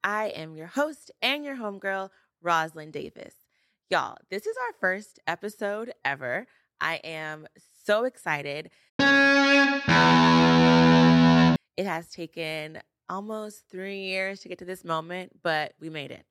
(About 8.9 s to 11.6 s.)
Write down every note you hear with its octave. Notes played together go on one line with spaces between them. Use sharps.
C#4
E2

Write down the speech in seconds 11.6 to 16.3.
It has taken almost three years to get to this moment, but we made it.